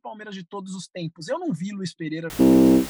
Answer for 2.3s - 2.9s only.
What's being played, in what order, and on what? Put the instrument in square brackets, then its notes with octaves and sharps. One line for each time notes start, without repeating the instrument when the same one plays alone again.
[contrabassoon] C2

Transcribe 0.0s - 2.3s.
Palmeiras de todos os tempos, eu não vi Luiz Pereira